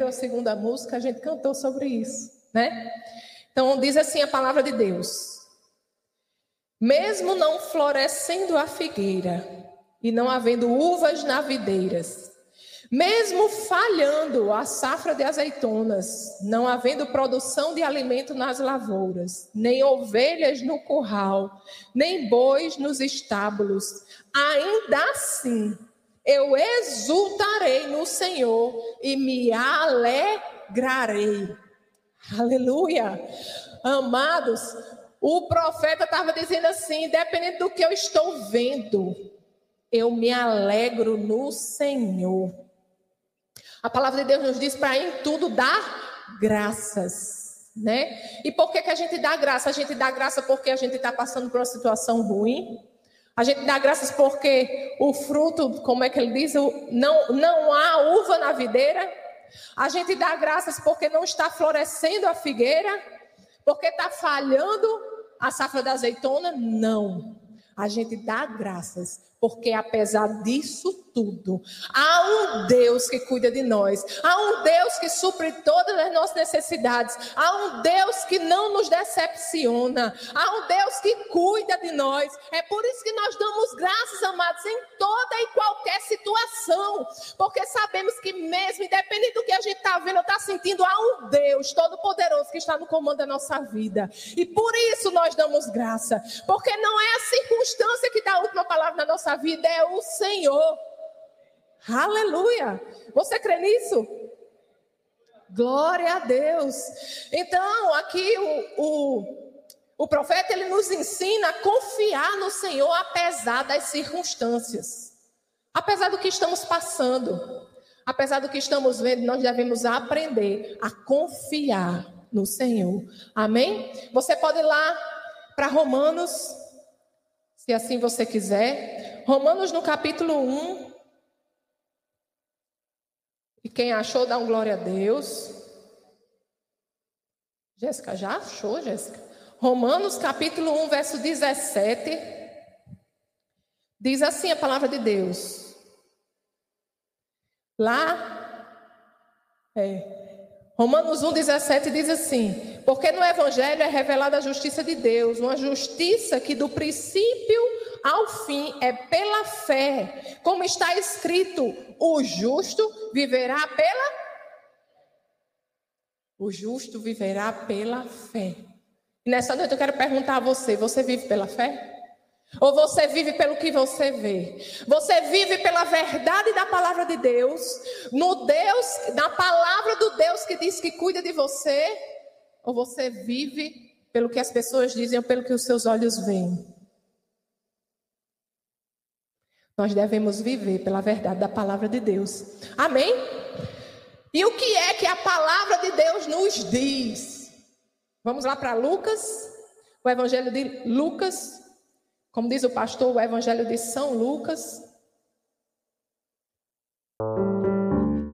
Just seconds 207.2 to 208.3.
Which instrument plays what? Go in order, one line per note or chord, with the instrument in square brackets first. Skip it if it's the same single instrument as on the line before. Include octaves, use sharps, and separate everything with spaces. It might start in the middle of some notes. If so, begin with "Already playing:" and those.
Already playing: [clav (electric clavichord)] A2
[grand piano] G3
G3
D2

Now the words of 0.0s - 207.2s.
ou a segunda música, a gente cantou sobre isso, né? Então diz assim a palavra de Deus: mesmo não florescendo a figueira e não havendo uvas na videiras, mesmo falhando a safra de azeitonas, não havendo produção de alimento nas lavouras, nem ovelhas no curral, nem bois nos estábulos, ainda assim eu exultarei no Senhor e me alegrarei. Aleluia. Amados, o profeta estava dizendo assim: independente do que eu estou vendo, eu me alegro no Senhor. A palavra de Deus nos diz para em tudo dar graças, né? E por que, que a gente dá graça? A gente dá graça porque a gente está passando por uma situação ruim. A gente dá graças porque o fruto, como é que ele diz, não, não há uva na videira. A gente dá graças porque não está florescendo a figueira, porque está falhando a safra da azeitona? Não. A gente dá graças porque apesar disso tudo, há um Deus que cuida de nós, há um Deus que supre todas as nossas necessidades, há um Deus que não nos decepciona, há um Deus que cuida de nós. É por isso que nós damos graças, amados, em toda e qualquer situação, porque sabemos que mesmo, independente do que a gente está vendo ou está sentindo, há um Deus todo-poderoso que está no comando da nossa vida. E por isso nós damos graça, porque não é a circunstância que dá a última palavra na nossa nossa vida é o Senhor. Aleluia! Você crê nisso? Glória a Deus. Então, aqui o, o, o profeta ele nos ensina a confiar no Senhor apesar das circunstâncias, apesar do que estamos passando, apesar do que estamos vendo, nós devemos aprender a confiar no Senhor. Amém? Você pode ir lá para Romanos, se assim você quiser. Romanos no capítulo 1. E quem achou, dá um glória a Deus. Jéssica, já achou, Jéssica? Romanos capítulo 1, verso 17. Diz assim a palavra de Deus. Lá, é, Romanos 1, 17 diz assim: Porque no Evangelho é revelada a justiça de Deus, uma justiça que do princípio ao fim é pela fé. Como está escrito, o justo viverá pela O justo viverá pela fé. E nessa noite eu quero perguntar a você, você vive pela fé? Ou você vive pelo que você vê? Você vive pela verdade da palavra de Deus, no Deus, na palavra do Deus que diz que cuida de você? Ou você vive pelo que as pessoas dizem ou pelo que os seus olhos veem? Nós devemos viver pela verdade da palavra de Deus. Amém? E o que é que a palavra de Deus nos diz? Vamos lá para Lucas, o Evangelho de Lucas, como diz o pastor, o Evangelho de São Lucas.